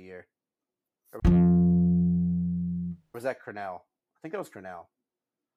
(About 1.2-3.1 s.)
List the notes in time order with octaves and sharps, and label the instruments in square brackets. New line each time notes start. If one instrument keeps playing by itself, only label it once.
[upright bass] F2 F3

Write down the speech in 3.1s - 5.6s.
was that Crennel? I think that was Crennel.